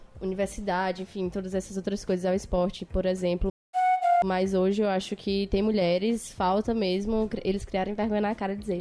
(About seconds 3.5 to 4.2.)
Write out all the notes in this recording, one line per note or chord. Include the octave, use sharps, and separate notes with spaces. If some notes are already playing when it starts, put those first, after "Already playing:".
F#5
F5